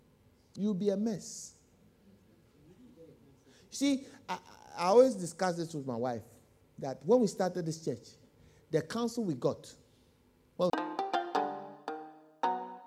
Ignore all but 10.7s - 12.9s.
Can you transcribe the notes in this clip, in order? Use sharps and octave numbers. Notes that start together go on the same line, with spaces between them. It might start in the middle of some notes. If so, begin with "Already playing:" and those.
F3 D#4
G4
F4 F5 G5
D3 G3 G#3
D#3
F#3 B3 A#5